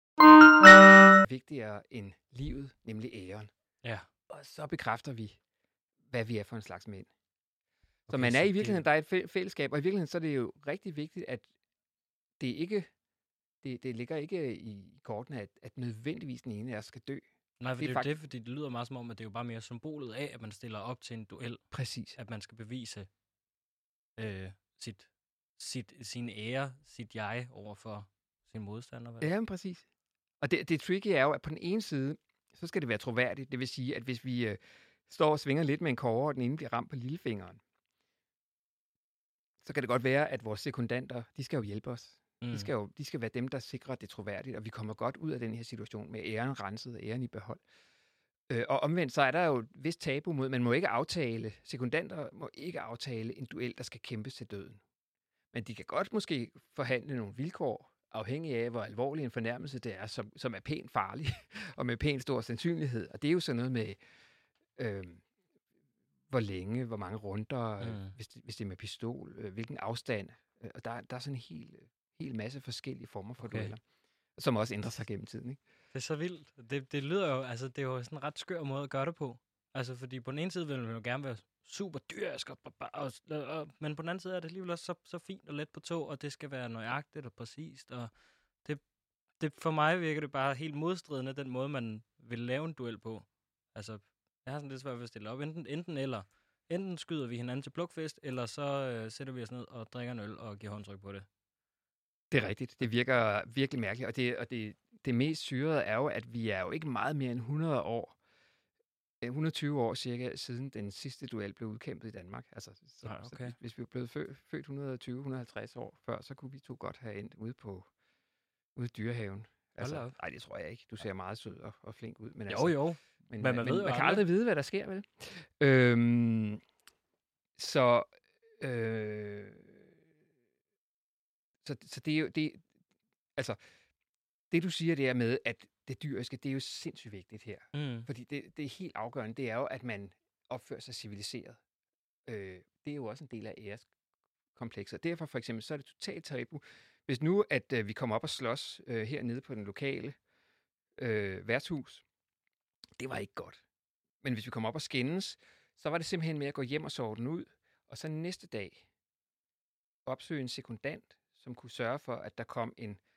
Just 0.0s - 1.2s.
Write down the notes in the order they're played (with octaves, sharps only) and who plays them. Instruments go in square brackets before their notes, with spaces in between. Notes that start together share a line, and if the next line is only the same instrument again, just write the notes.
[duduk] D#4 [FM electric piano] C6
[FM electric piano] F6
[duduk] G3 [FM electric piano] E6 F#6 A#6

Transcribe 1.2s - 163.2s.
vigtigere end livet, nemlig æren. Ja. Og så bekræfter vi, hvad vi er for en slags mænd. Så Okay, man så er i virkeligheden, der er et fæ- fællesskab, og i virkeligheden så er det jo rigtig vigtigt, at det ikke det, det ligger ikke i kortene, at, at nødvendigvis den ene af os skal dø. Nej, for det det er jo det, fordi det lyder meget som om, at det er jo bare mere symbolet af, at man stiller op til en duel, Præcis. at man skal bevise øh, sit, sit, sin ære, sit jeg over for sin modstander. Vel? Ja, men præcis. Og det, det tricky er jo, at på den ene side, så skal det være troværdigt. Det vil sige, at hvis vi øh, står og svinger lidt med en kåre, og den ene bliver ramt på lillefingeren, så kan det godt være, at vores sekundanter, de skal jo hjælpe os. Mm. De, skal jo, de skal være dem, der sikrer, at det er troværdigt, og vi kommer godt ud af den her situation med æren renset æren i behold. Øh, og omvendt, så er der jo et vist tabu mod, man må ikke aftale, sekundanter må ikke aftale en duel, der skal kæmpes til døden. Men de kan godt måske forhandle nogle vilkår, afhængig af, hvor alvorlig en fornærmelse det er, som, som er pænt farlig, og med pænt stor sandsynlighed. Og det er jo sådan noget med, øh, hvor længe, hvor mange runder, Mm. mm. hvis, det, hvis det er med pistol, øh, hvilken afstand. Øh, og der, der er sådan en hel, hel masse forskellige former for Okay. dueller, som også ændrer sig gennem tiden. Ikke? Det er så vildt. Det, det lyder jo, altså det er jo sådan en ret skør måde at gøre det på. Altså fordi på den ene side vil man jo gerne være super dyrisk, og, og, og, og, men på den anden side er det alligevel også så, så fint og let på tog, og det skal være nøjagtigt og præcist, og det, det, for mig virker det bare helt modstridende, den måde, man vil lave en duel på. Altså, jeg har sådan lidt svært ved at stille op. Enten, enten eller. Enten skyder vi hinanden til plukfest, eller så øh, sætter vi os ned og drikker en øl og giver håndtryk på det. Det er rigtigt. Det virker virkelig mærkeligt. Og det, og det, det mest syrede er jo, at vi er jo ikke meget mere end 100 år, øh, 120 år cirka, siden den sidste duel blev udkæmpet i Danmark. Altså, så, Nej, så okay. hvis, hvis vi var blevet født, født 120-150 år før, så kunne vi to godt have endt ude på ude i dyrehaven. Altså, nej, det tror jeg ikke. Du ser meget sød og, og flink ud. Men Jo, altså, jo. Men, man men ved jo man kan aldrig. aldrig vide, hvad der sker, vel? Øhm, så, øh, så, så det er jo, det, altså, det du siger der med, at det dyriske, det er jo sindssygt vigtigt her. Mm. Fordi det, det er helt afgørende, det er jo, at man opfører sig civiliseret. Øh, det er jo også en del af æreskomplekset. Derfor for eksempel, så er det totalt tabu. Hvis nu, at øh, vi kommer op og slås øh, hernede på den lokale øh, værtshus, det var ikke godt. Men hvis vi kommer op og skændes, så var det simpelthen med at gå hjem og sove den ud, og så næste dag opsøge en sekundant, som kunne sørge for, at der kom en